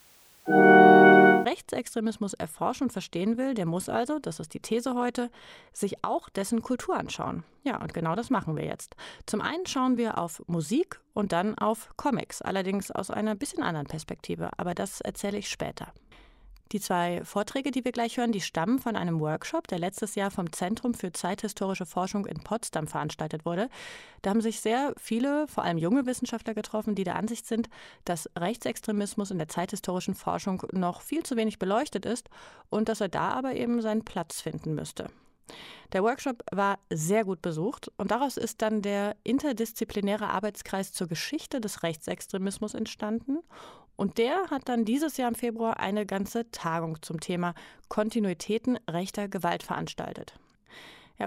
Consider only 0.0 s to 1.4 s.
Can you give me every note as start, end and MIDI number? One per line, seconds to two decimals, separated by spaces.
0.49 1.41 51
0.49 1.41 55
0.49 1.41 58
0.49 1.41 66
0.49 1.41 67
0.49 1.41 78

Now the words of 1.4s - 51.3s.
Rechtsextremismus erforschen und verstehen will, der muss also, das ist die These heute, sich auch dessen Kultur anschauen. Ja, und genau das machen wir jetzt. Zum einen schauen wir auf Musik und dann auf Comics, allerdings aus einer bisschen anderen Perspektive, aber das erzähle ich später. Die zwei Vorträge, die wir gleich hören, die stammen von einem Workshop, der letztes Jahr vom Zentrum für zeithistorische Forschung in Potsdam veranstaltet wurde. Da haben sich sehr viele, vor allem junge Wissenschaftler getroffen, die der Ansicht sind, dass Rechtsextremismus in der zeithistorischen Forschung noch viel zu wenig beleuchtet ist und dass er da aber eben seinen Platz finden müsste. Der Workshop war sehr gut besucht und daraus ist dann der interdisziplinäre Arbeitskreis zur Geschichte des Rechtsextremismus entstanden. Und der hat dann dieses Jahr im Februar eine ganze Tagung zum Thema Kontinuitäten rechter Gewalt veranstaltet. Ja,